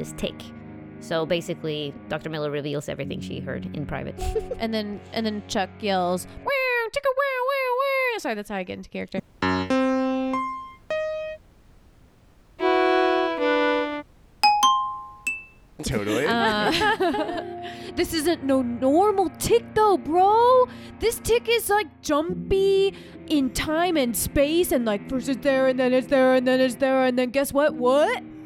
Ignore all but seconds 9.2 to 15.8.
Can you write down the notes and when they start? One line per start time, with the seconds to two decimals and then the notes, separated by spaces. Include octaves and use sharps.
9.42 F#2
9.70 C4
10.33 C6
10.90 D#5
12.60 E4 F#4 B4
13.39 D4 B4
14.43 G#5
14.63 C6
15.27 E7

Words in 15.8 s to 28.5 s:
Totally. Uh, this isn't no normal tick though, bro. This tick is like jumpy in time and space, and like first it's there, and then it's there, and then it's there, and then guess what? What?